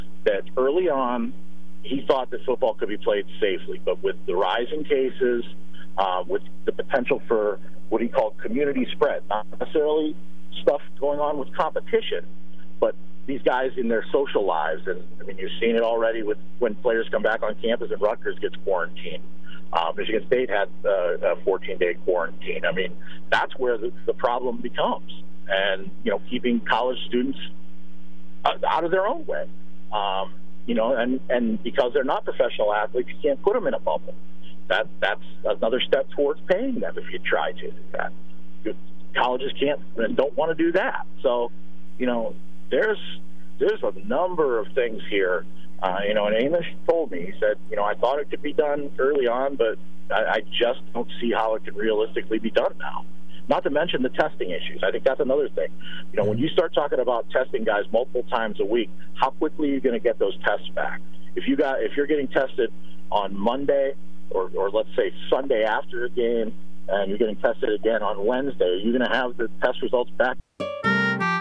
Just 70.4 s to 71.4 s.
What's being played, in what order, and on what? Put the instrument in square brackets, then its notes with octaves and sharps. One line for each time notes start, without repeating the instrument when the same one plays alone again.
[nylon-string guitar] C#5 D5
[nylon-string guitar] C3 G3 A3 [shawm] A#4
[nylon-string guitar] F3 [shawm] G4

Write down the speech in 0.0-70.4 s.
that early on he thought that football could be played safely, but with the rising cases, uh, with the potential for what he called community spread, not necessarily stuff going on with competition, but these guys in their social lives. And I mean, you've seen it already with when players come back on campus and Rutgers gets quarantined. Uh, Michigan State had uh, a 14 day quarantine. I mean, that's where the, the problem becomes and you know keeping college students out of their own way. Um, you know, and and because they're not professional athletes, you can't put them in a bubble. That that's another step towards paying them if you try to do that. Colleges can't don't want to do that. So, you know, there's there's a number of things here. Uh, you know, and Amos told me, he said, you know, I thought it could be done early on, but I, I just don't see how it could realistically be done now. Not to mention the testing issues. I think that's another thing. You know, when you start talking about testing guys multiple times a week, how quickly are you going to get those tests back? If you got if you're getting tested on Monday or, or let's say Sunday after a game, and you're getting tested again on Wednesday, you're going to have the test results back